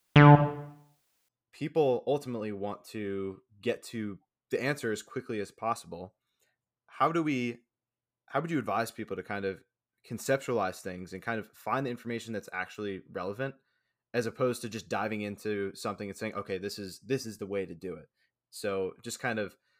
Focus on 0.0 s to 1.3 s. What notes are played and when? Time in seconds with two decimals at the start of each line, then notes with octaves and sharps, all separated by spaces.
0.16 D3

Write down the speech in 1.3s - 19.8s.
people ultimately want to get to the answer as quickly as possible how do we how would you advise people to kind of conceptualize things and kind of find the information that's actually relevant as opposed to just diving into something and saying okay this is this is the way to do it. So just kind of